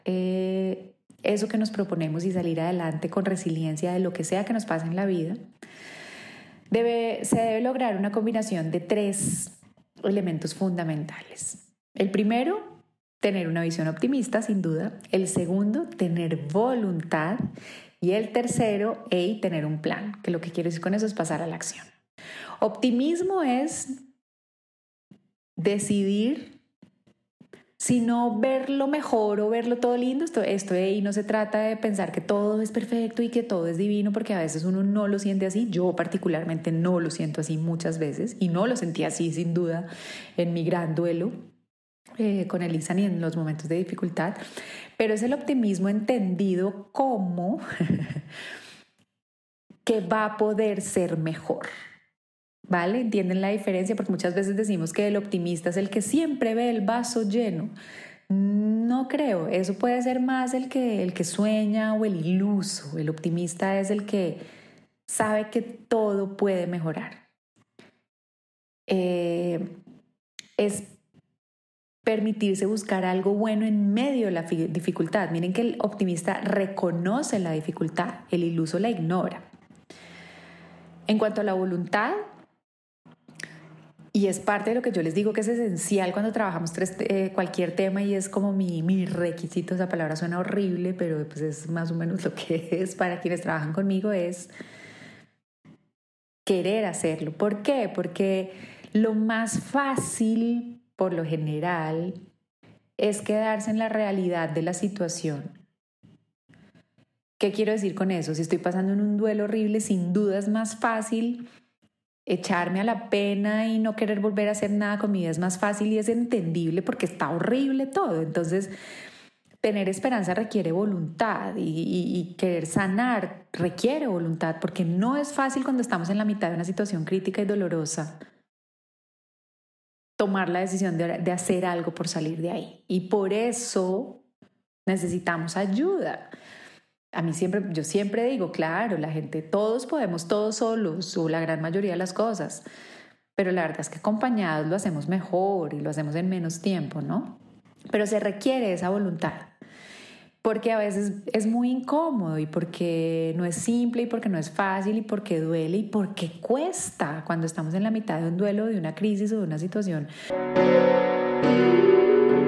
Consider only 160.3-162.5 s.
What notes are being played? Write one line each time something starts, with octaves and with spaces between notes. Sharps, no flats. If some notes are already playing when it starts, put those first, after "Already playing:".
Already playing: D3 F#3 B3 C#5
D3 F#3 B3 D4 C#5
C5
B4
C5
D3 F#3 B3 D4 A#4
F#4
F4
G4
F#4
G#4
D3 F#3 B3 D4 A4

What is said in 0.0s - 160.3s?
eh, eso que nos proponemos y salir adelante con resiliencia de lo que sea que nos pase en la vida, debe, se debe lograr una combinación de tres elementos fundamentales. El primero, tener una visión optimista, sin duda. El segundo, tener voluntad. Y el tercero, hey, tener un plan, que lo que quiero decir con eso es pasar a la acción. Optimismo es decidir sino verlo mejor o verlo todo lindo. Esto, esto de ahí no se trata de pensar que todo es perfecto y que todo es divino, porque a veces uno no lo siente así. Yo particularmente no lo siento así muchas veces y no lo sentí así sin duda en mi gran duelo eh, con Elisa ni en los momentos de dificultad, pero es el optimismo entendido como que va a poder ser mejor. ¿Vale? ¿Entienden la diferencia? Porque muchas veces decimos que el optimista es el que siempre ve el vaso lleno. No creo, eso puede ser más el que, el que sueña o el iluso. El optimista es el que sabe que todo puede mejorar. Eh, es permitirse buscar algo bueno en medio de la dificultad. Miren que el optimista reconoce la dificultad, el iluso la ignora. En cuanto a la voluntad, y es parte de lo que yo les digo que es esencial cuando trabajamos eh, cualquier tema y es como mi, mi requisito, esa palabra suena horrible, pero pues es más o menos lo que es para quienes trabajan conmigo, es querer hacerlo. ¿Por qué? Porque lo más fácil, por lo general, es quedarse en la realidad de la situación. ¿Qué quiero decir con eso? Si estoy pasando en un duelo horrible, sin duda es más fácil echarme a la pena y no querer volver a hacer nada con mi vida es más fácil y es entendible porque está horrible todo. Entonces, tener esperanza requiere voluntad y, querer sanar requiere voluntad porque no es fácil cuando estamos en la mitad de una situación crítica y dolorosa tomar la decisión de, de hacer algo por salir de ahí. Y por eso necesitamos ayuda a mí siempre, yo siempre digo, claro, la gente, todos podemos, todos solos, o la gran mayoría de las cosas, pero la verdad es que acompañados lo hacemos mejor y lo hacemos en menos tiempo, ¿no? Pero se requiere esa voluntad, porque a veces es muy incómodo y porque no es simple y porque no es fácil y porque duele y porque cuesta cuando estamos en la mitad de un duelo, de una crisis o de una situación